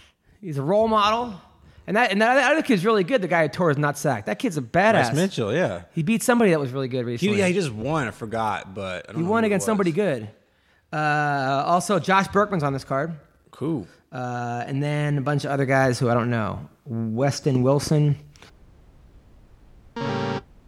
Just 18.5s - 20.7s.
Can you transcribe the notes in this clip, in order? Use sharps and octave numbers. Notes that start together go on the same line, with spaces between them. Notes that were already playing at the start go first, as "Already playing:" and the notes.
A2 C#3 G3 A#3